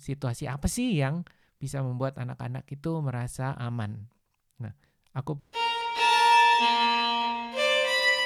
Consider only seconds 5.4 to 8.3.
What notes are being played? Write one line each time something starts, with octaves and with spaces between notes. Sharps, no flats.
A#4
A#4 A5
A#3
C5 D5
B5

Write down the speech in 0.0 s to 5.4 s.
situasi apa sih yang bisa membuat anak-anak itu merasa aman. Nah aku